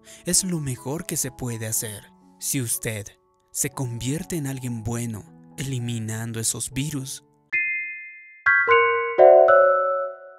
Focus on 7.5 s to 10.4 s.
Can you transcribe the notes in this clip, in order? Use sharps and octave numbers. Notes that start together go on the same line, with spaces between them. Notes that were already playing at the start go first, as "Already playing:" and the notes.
A6 C7 D#7
C#6 F6 G6 G#6 B6
A#4 C6 F#6 C#7 F7
F#4 C5 D5 E5 F#5
C#5 E6 F#6